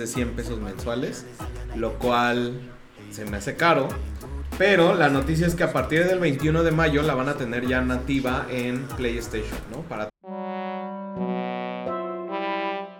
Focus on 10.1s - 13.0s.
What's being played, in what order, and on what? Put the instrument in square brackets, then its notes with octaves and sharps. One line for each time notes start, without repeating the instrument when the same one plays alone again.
[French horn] F#3 [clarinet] G3
[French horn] B2 [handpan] F#3
[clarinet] F4 [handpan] C5 E5
[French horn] G3 [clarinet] E4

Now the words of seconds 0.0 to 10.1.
de 100 pesos mensuales, lo cual se me hace caro. Pero la noticia es que a partir del 21 de mayo la van a tener ya nativa en PlayStation, ¿no? Para